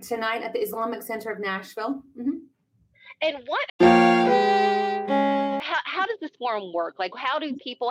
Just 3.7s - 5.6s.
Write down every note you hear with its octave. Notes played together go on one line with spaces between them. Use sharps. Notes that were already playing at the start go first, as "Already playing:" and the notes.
F3 A#3 C#5 F5 G5
G#3 G4 B4
G#3 C#4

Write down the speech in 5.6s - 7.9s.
How, how does this forum work? Like, how do people?